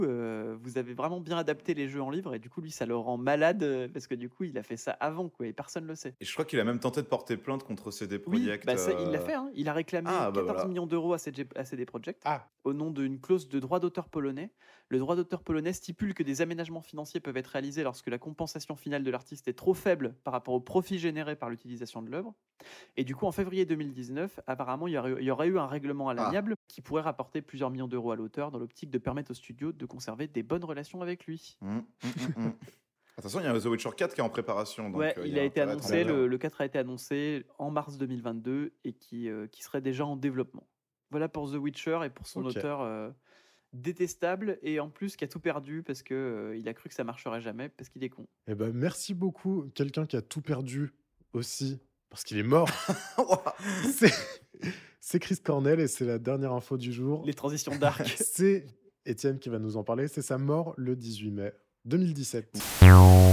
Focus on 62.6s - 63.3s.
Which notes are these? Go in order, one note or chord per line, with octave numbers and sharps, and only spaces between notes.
F#2